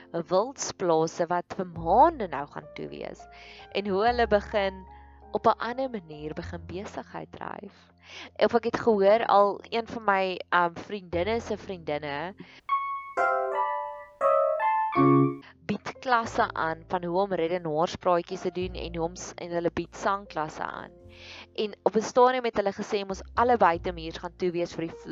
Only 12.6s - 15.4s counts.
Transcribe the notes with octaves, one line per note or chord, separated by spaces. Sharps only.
C#6
G4 C5 E5 F5 G5
D5 A5 B5
C#5 D#5 E5
A5 C6
C#3 F4 C#6 D6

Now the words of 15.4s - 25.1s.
bied klasse aan van hoe om redenaarspraatjies te doen en hoe om en hulle bied sangklasse aan. En op 'n stadium het hulle gesê ons alle buitemuurs gaan toe wees vir die